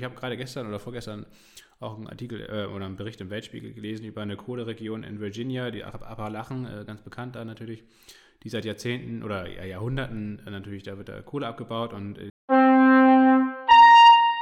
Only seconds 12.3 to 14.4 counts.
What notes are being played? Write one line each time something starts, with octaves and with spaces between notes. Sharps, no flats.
C4
A#5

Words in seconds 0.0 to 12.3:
habe gerade gestern oder vorgestern auch einen Artikel äh, oder einen Bericht im Weltspiegel gelesen über eine Kohleregion in Virginia, die Appalachen, äh, ganz bekannt da natürlich, die seit Jahrzehnten oder ja, Jahrhunderten äh, natürlich, da wird da Kohle abgebaut und in